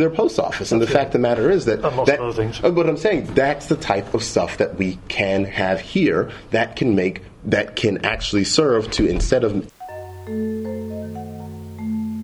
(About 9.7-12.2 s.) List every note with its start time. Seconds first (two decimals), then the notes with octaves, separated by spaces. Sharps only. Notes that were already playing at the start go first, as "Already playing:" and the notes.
9.80 F#5
9.88 F#2 D#5
10.27 A3 A4
10.65 F#2 C5
10.90 D#5
11.02 D#3
11.15 F#5
11.41 F#2
11.78 A3